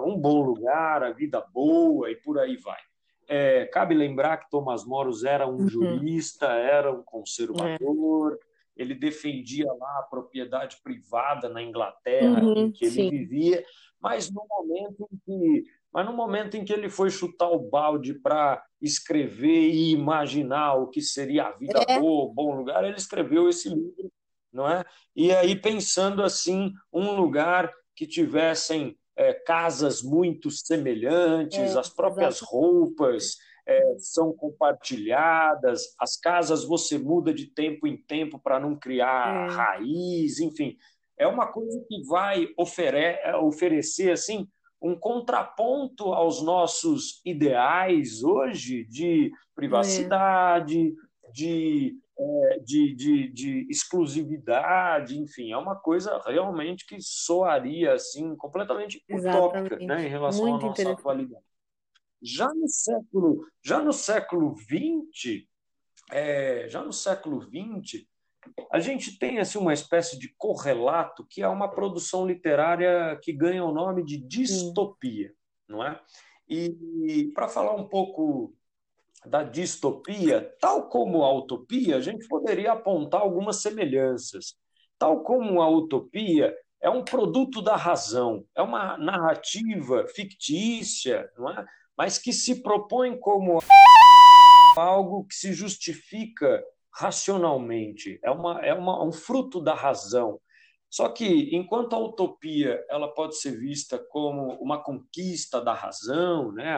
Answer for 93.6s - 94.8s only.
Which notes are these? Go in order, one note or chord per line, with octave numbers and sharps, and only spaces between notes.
G5
B5
A5
B5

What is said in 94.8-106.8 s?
algo que se justifica racionalmente, é, uma, é uma, um fruto da razão. Só que, enquanto a utopia ela pode ser vista como uma conquista da razão, né?